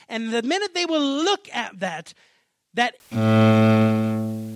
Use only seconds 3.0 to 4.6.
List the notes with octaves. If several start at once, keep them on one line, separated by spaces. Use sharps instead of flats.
A2